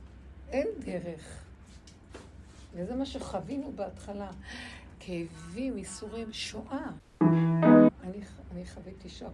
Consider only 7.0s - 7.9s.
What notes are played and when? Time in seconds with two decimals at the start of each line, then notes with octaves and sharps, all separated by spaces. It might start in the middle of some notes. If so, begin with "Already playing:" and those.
7.21 E3
7.62 G#3 B3 D#4